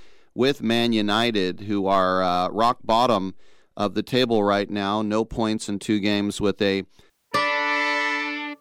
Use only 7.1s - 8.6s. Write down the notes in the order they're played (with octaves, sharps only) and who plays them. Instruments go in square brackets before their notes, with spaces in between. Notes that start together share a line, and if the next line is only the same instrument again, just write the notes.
[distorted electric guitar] D4 [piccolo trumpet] A4 [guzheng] D5 [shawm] B5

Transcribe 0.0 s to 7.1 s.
with Man United, who are uh, rock bottom of the table right now. No points in two games with a